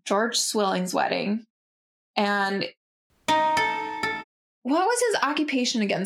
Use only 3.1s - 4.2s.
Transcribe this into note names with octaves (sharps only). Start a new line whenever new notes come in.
D#4
A4
A4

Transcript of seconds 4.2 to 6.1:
what was his occupation again?